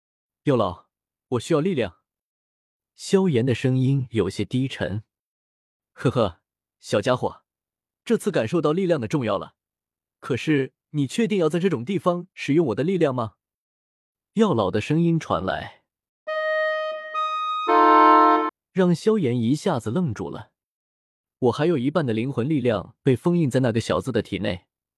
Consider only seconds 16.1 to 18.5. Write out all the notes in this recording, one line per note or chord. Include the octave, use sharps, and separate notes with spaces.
D#5
D#6
D#4 F4 A4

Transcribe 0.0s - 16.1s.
药老，我需要力量。萧炎的声音有些低沉。呵呵，小家伙，这次感受到力量的重要了。可是你确定要在这种地方使用我的力量吗？药老的声音传来，